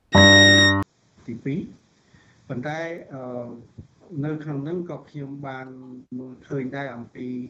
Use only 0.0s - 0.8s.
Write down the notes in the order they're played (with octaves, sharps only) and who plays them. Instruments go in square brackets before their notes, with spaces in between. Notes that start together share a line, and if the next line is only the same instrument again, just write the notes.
[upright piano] G2 [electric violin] A#6